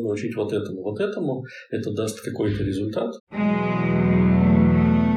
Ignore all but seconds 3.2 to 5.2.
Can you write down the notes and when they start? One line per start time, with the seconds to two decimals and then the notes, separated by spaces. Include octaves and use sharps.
3.31 E2 B2 F#3 G#3
4.01 G#3
4.35 A3
4.70 A3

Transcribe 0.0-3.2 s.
научить вот этому, вот этому, это даст какой-то результат,